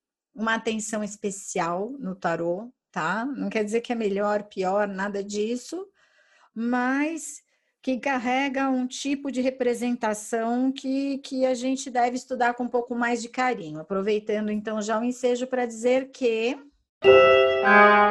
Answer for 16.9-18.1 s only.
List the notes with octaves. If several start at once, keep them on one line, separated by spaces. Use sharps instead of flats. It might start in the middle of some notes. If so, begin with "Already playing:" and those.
G4 C5 E5 E7 F7
G#3 G5 G6 G#6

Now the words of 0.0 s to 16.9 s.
uma atenção especial no tarô, tá? Não quer dizer que é melhor, pior, nada disso, mas que carrega um tipo de representação que, que a gente deve estudar com um pouco mais de carinho. Aproveitando então já o ensejo para dizer que